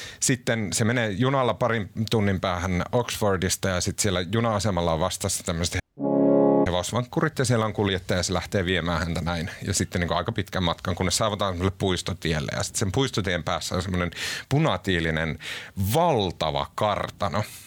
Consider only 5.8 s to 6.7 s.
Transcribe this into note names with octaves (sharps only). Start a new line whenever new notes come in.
C#3 F3 G#3 C#4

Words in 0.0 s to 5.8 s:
sitten se menee junalla parin tunnin päähän Oxfordista ja sitten siellä juna-asemalla on vastassa tämmöiset